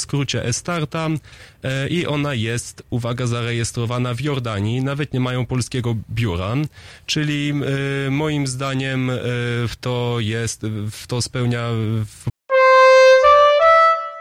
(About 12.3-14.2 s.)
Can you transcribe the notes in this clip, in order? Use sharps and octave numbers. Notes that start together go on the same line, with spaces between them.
C5
D5
E5